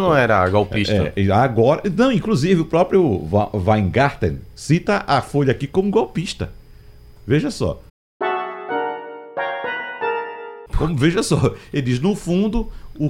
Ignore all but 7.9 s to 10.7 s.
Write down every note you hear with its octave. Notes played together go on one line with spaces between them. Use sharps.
F#4 G#4 E5 F#5 A5 C#6
D4 A#4 F#5
C#5 F5 G5 A#5
B4 A#5
G#4 A#4 A5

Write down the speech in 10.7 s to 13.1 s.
como, veja só, ele diz no fundo o